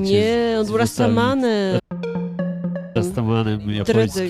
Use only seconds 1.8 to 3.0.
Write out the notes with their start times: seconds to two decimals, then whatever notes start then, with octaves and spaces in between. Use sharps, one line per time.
1.91 F3
2.03 A#4
2.15 F3
2.39 F3 C#5
2.64 F3
2.76 C#5